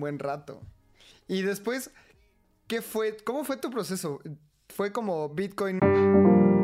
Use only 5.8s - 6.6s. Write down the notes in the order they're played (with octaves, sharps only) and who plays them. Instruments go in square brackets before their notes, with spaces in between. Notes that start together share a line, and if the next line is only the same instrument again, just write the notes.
[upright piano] G2 [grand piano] G3
[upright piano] G2
[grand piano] F3 A#3